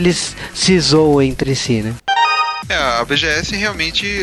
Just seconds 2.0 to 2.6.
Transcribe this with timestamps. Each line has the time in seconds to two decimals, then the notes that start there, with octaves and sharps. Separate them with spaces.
2.08 G5
2.16 A#5
2.25 D#6